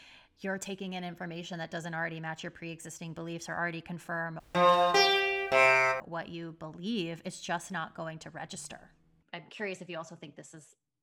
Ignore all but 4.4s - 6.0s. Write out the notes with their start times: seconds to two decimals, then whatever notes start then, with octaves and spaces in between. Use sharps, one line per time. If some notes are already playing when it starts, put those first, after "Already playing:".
4.55 F3
4.94 G4
5.52 C3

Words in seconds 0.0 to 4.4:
you're taking in information that doesn't already match your pre existing beliefs or already confirm